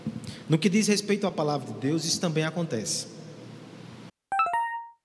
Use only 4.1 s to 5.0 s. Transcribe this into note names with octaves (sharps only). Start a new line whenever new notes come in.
G5
E6
F5
A#5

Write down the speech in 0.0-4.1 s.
No que diz respeito à palavra de Deus, isso também acontece.